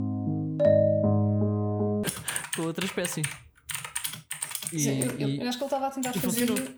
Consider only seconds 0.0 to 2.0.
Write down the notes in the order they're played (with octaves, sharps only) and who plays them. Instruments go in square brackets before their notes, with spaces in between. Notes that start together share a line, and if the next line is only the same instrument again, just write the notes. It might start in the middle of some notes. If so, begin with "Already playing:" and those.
Already playing: [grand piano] G#2 C4
D#3
[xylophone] D5
[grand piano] G#2 [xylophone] D#5
[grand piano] G#2
G#3
G#3